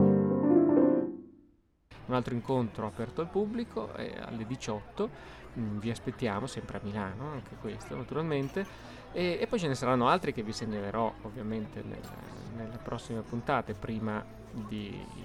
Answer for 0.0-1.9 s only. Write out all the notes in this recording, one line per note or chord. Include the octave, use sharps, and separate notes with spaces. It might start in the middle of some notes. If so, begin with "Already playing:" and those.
Already playing: G2 D3 G3 A#3 C4
C4
D4
F4
E4
D4
C4
D4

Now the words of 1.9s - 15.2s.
Un altro incontro aperto al pubblico eh, alle 18, mm, vi aspettiamo sempre a Milano, anche questo naturalmente, e, e, poi ce ne saranno altri che vi segnalerò ovviamente nel, nelle prossime puntate prima di,